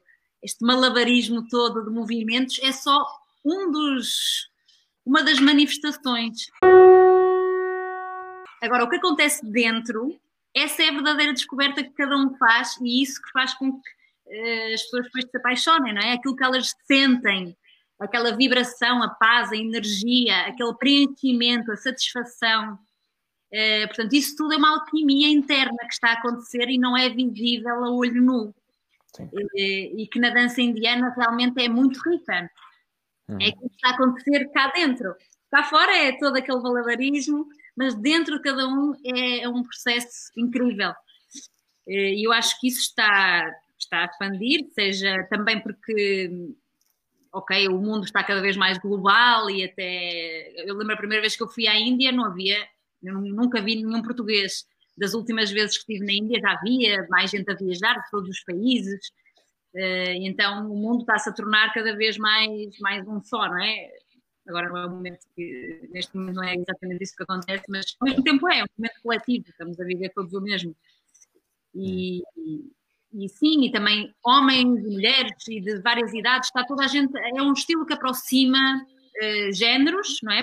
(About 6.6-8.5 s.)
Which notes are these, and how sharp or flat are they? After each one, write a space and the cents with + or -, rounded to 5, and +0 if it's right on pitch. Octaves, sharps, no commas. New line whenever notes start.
F#4 +5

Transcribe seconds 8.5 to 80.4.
Agora, o que acontece dentro, essa é a verdadeira descoberta que cada um faz e isso que faz com que uh, as pessoas depois se apaixonem, não é? Aquilo que elas sentem, aquela vibração, a paz, a energia, aquele preenchimento, a satisfação. Uh, portanto, isso tudo é uma alquimia interna que está a acontecer e não é visível a olho nu. E, e, que na dança indiana realmente é muito rica. Uhum. É que está a acontecer cá dentro. Cá fora é todo aquele valabarismo, mas dentro de cada um é, é um processo incrível. E eu acho que isso está, está a expandir, seja também porque ok, o mundo está cada vez mais global e até. Eu lembro a primeira vez que eu fui à Índia, não havia, nunca vi nenhum português das últimas vezes que estive na Índia já havia mais gente a viajar de todos os países, uh, então o mundo está-se a tornar cada vez mais, mais um só, não é? Agora não é o momento que, neste momento não é exatamente isso que acontece, mas ao mesmo tempo é, é um momento coletivo, estamos a viver todos o mesmo. E, e, sim, e também homens mulheres e de várias idades, está toda a gente, é um estilo que aproxima uh, géneros, não é?